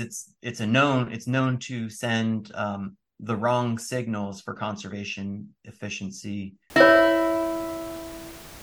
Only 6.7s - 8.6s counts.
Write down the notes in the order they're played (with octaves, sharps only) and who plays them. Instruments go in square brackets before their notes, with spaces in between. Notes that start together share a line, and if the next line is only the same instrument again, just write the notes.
[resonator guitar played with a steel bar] E4 [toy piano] C#5 E5